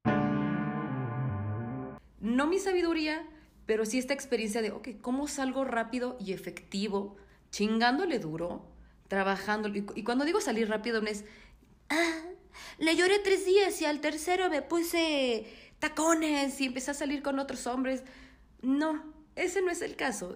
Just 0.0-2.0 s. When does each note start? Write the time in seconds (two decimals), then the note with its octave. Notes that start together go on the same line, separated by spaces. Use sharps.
0.05 D2 A#2 D3 G#3 D4
0.19 A#2
0.33 C3
0.47 F3
0.60 D#3
0.88 C3
1.05 A#2
1.16 C3
1.30 G2
1.44 G#2
1.57 A#2
1.71 C3